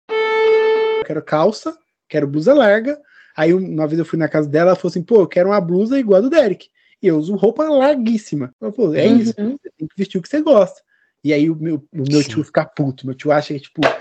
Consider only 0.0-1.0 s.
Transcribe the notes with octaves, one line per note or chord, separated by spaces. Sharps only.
A4
A4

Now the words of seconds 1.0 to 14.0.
Quero calça, quero blusa larga. Aí uma vez eu fui na casa dela, ela falou assim, pô, eu quero uma blusa igual a do Derek. E eu uso roupa larguíssima. Eu falei, é Uhum. isso, você tem que vestir o que você gosta. E aí o meu, o meu Sim. tio fica puto. Meu tio acha que, tipo,